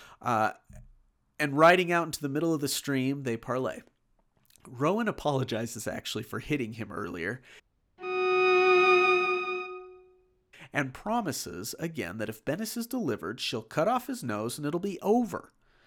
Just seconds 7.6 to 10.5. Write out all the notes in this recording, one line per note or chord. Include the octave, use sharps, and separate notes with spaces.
F#4 D#6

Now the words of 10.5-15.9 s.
and promises again that if Bennis is delivered, she'll cut off his nose and it'll be over.